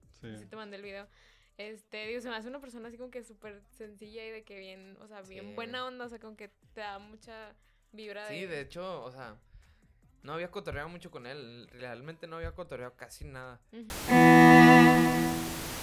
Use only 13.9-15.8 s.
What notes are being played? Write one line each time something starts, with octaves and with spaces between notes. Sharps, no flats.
E3 B3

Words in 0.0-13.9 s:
Sí. sí te mandé el video. Este, digo, se me hace una persona así como que súper sencilla y de que bien, o sea, bien buena onda, o sea, como que te da mucha vibra de... Sí, de hecho, o sea, no había cotorreado mucho con él. Realmente no había cotorreado casi nada.